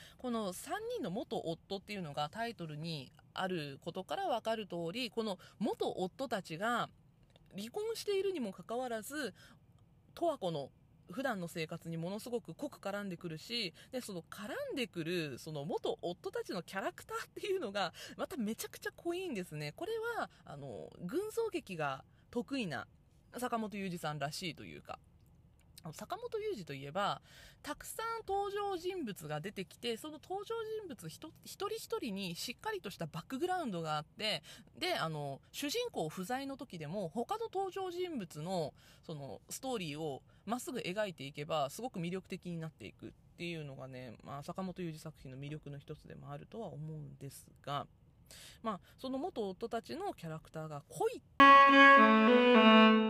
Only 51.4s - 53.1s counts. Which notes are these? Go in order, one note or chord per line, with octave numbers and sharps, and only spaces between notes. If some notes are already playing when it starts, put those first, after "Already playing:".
Already playing: C#4
C#4
A3
B3
A3